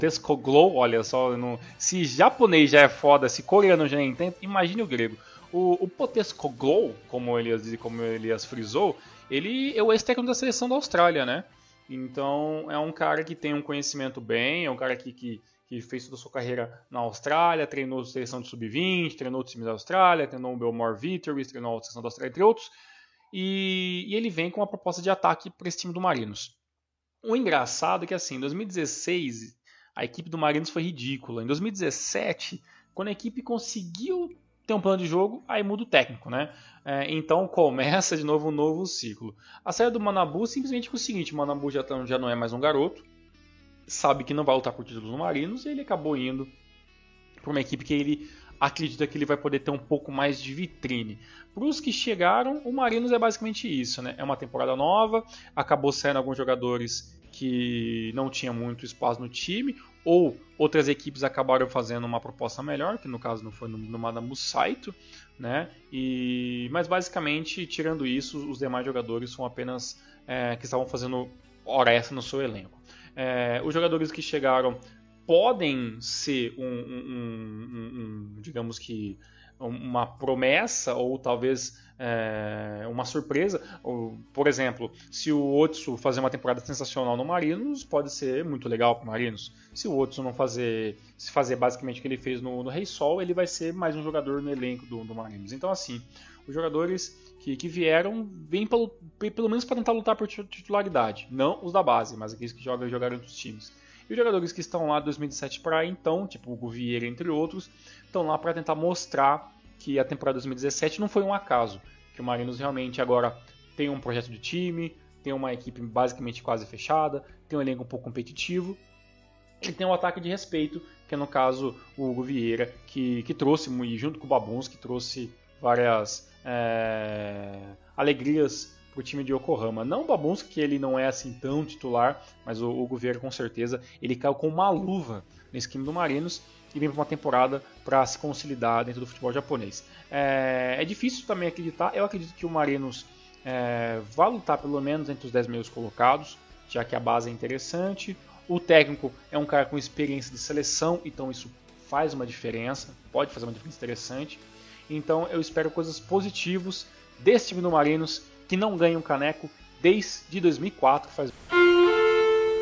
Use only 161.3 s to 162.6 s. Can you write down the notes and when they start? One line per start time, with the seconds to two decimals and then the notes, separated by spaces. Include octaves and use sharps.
161.50 F4
161.85 A4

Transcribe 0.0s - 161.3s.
Postecoglou, olha só, no... se japonês já é foda, se coreano já é entende, imagine o grego. O, o Postecoglou, como Elias, como Elias frisou, ele é o ex-técnico da seleção da Austrália, né? Então é um cara que tem um conhecimento bem, é um cara que, que que fez toda a sua carreira na Austrália, treinou a seleção de sub-20, treinou o time da Austrália, treinou o Belmore Victories, treinou a seleção da Austrália, entre outros. E, e ele vem com uma proposta de ataque para esse time do Marinos. O engraçado é que assim, em 2016 a equipe do Marinos foi ridícula. Em 2017, quando a equipe conseguiu ter um plano de jogo, aí muda o técnico, né? É, então começa de novo um novo ciclo. A saída do Manabu simplesmente foi o seguinte: o Manabu já, tá, já não é mais um garoto, sabe que não vai lutar por títulos no Marinos e ele acabou indo para uma equipe que ele acredita que ele vai poder ter um pouco mais de vitrine. Para os que chegaram, o Marinos é basicamente isso, né? É uma temporada nova, acabou saindo alguns jogadores que não tinham muito espaço no time, ou outras equipes acabaram fazendo uma proposta melhor, que no caso não foi no, no Saito, né? E, mas basicamente, tirando isso, os demais jogadores são apenas é, que estavam fazendo hora essa no seu elenco. É, os jogadores que chegaram podem ser um, um, um, um digamos que uma promessa ou talvez é, uma surpresa. Por exemplo, se o Otsu fazer uma temporada sensacional no Marinos, pode ser muito legal para o Marinos. Se o Otsu não fazer, se fazer basicamente o que ele fez no, no Rei Sol, ele vai ser mais um jogador no elenco do, do Marinos. Então, assim, os jogadores que, que vieram vêm pelo, pelo menos para tentar lutar por titularidade. Não os da base, mas aqueles que jogam, jogaram outros times. E os jogadores que estão lá de 2017 para então, tipo o Vieira, entre outros, estão lá para tentar mostrar que a temporada 2017 não foi um acaso, que o Marinos realmente agora tem um projeto de time, tem uma equipe basicamente quase fechada, tem um elenco um pouco competitivo e tem um ataque de respeito, que é no caso o Hugo Vieira, que, que trouxe, junto com o Babuns, que trouxe várias é, alegrias para o time de Yokohama. Não o Babunski, que ele não é assim tão titular, mas o Vieira com certeza ele caiu com uma luva nesse time do Marinos e vem para uma temporada para se consolidar dentro do futebol japonês. É, é, difícil também acreditar, eu acredito que o Marinos é, vai lutar pelo menos entre os 10 meios colocados, já que a base é interessante. O técnico é um cara com experiência de seleção, então isso faz uma diferença, pode fazer uma diferença interessante. Então eu espero coisas positivas desse time do Marinos que não ganha um caneco desde 2004. Faz